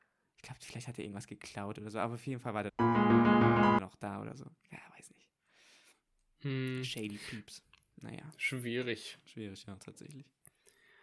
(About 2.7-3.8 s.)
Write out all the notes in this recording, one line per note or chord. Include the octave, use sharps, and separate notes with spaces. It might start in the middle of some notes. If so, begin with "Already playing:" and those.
A#2 B5
G#3
A#2
G#3
A#2
G#3
B5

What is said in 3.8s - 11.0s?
noch da oder so. Ja, weiß nicht. Hm, Shady Peeps. Naja, schwierig. schwierig, ja, tatsächlich.